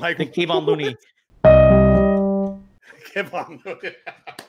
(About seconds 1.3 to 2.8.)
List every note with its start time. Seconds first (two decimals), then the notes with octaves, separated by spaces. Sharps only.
1.44 C2 D#5
1.70 G3
1.95 G3